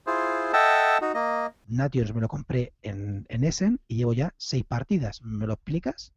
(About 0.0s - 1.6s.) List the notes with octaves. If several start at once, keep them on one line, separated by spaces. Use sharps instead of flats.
E4 F4 G#4 C5
A4 D#5 E5 F#5 G5 A5
D#4 F#4
A#3 D#5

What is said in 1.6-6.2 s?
Nations me lo compré en, en Essen y llevo ya seis partidas. ¿Me lo explicas?